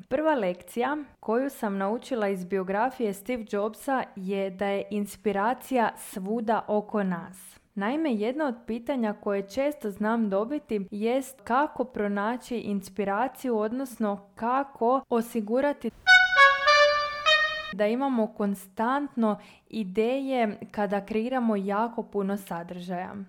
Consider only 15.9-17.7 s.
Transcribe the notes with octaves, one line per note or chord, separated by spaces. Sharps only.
F#5
C#5
D5
D#5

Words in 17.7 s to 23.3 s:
da imamo konstantno ideje kada kreiramo jako puno sadržaja.